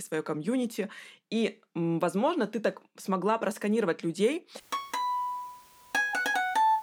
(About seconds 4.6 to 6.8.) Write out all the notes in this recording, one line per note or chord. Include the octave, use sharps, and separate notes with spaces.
C#6
B5
G#5
F#5
G#5
F#5
A5